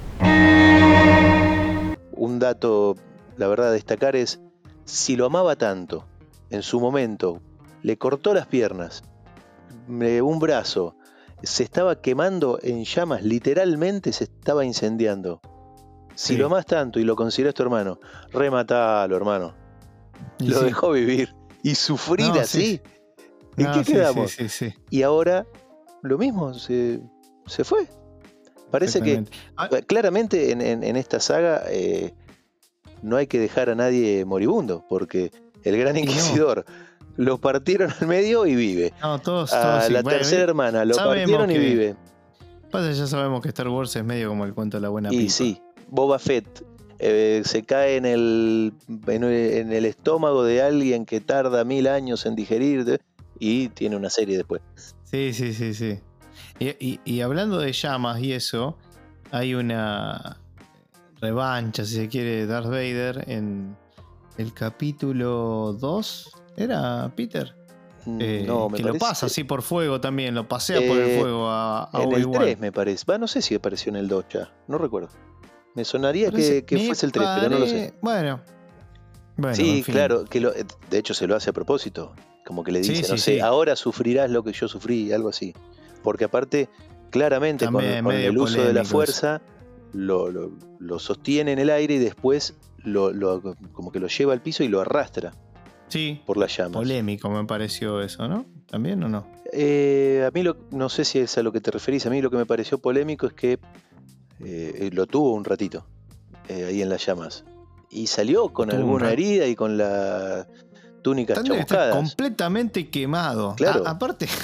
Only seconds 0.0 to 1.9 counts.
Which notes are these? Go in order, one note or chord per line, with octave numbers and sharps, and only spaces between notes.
F#2 D#4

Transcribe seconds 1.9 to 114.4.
un dato, la verdad, a destacar es, si lo amaba tanto, en su momento, le cortó las piernas, un brazo, se estaba quemando en llamas, literalmente se estaba incendiando. Si Sí. lo amas tanto y lo consideras tu hermano, rematalo, hermano. Y Lo sí. dejó vivir y sufrir No, así. sí. ¿En No, qué sí, quedamos? Sí. Y ahora lo mismo, se, se fue. Parece que. Ah, claramente en, en- en esta saga eh, no hay que dejar a nadie moribundo, porque el gran Y no. inquisidor lo partieron al medio y vive. no, todos, A todos la Bueno, tercera hermana lo partieron y vive. Pasa, ya sabemos que Star Wars es medio como el cuento de la buena Y pipa. sí, Boba Fett eh, se cae en el, en, el estómago de alguien que tarda mil años en digerir y tiene una serie después. Sí, sí, sí, sí. Y, y- y hablando de llamas y eso, hay una revancha, si se quiere, de Darth Vader en el capítulo 2. ¿Era Peter? Eh, Mm, no, me que lo pasa así por fuego también, lo pasea por el Eh, fuego a, a En el Obi-Wan. 3 me parece. Va, no sé si apareció en el 2 ya, no recuerdo. Me sonaría que, que fuese el 3, pero no lo sé. Bueno. Bueno, sí, en fin. claro, que lo- de hecho se lo hace a propósito. Como que le dice, sí, no sé, sí. ahora sufrirás lo que yo sufrí, algo así. Porque aparte, claramente con, También con medio el uso de la fuerza, lo, lo- lo sostiene en el aire y después lo, lo- como que lo lleva al piso y lo arrastra Sí, por las llamas. polémico me pareció eso, ¿no? ¿También o no? Eh, a mí lo, no sé si es a lo que te referís, a mí lo que me pareció polémico es que eh, lo tuvo un ratito eh, ahí en las llamas. Y salió con alguna herida y con las túnicas chamuscadas. completamente quemado. Claro. A- aparte,